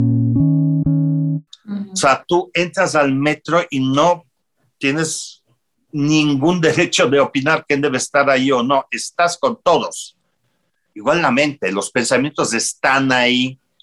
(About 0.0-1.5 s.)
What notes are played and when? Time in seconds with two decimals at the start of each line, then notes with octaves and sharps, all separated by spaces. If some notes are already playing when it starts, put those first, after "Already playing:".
Already playing: A#2 A#3 C#4
0.36 D#3 C#4
0.86 D#3 C#4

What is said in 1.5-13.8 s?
O sea, tú entras al metro y no tienes ningún derecho de opinar quién debe estar ahí o no, estás con todos. Igual la mente, los pensamientos están ahí,